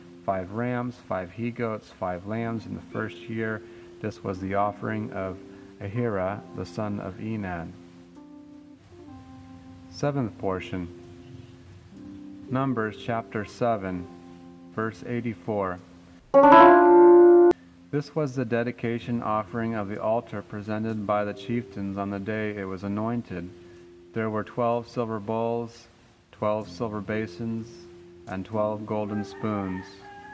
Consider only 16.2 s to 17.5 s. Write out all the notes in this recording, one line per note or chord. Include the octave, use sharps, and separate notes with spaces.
C#4
D4
E4
F4